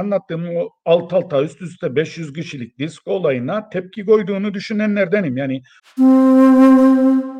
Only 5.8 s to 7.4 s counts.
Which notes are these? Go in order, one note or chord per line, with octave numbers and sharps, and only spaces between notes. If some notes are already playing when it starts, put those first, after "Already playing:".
C4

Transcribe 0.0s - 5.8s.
anlattığım o alt alta üst üste 500 kişilik disk olayına tepki koyduğunu düşünenlerdenim. Yani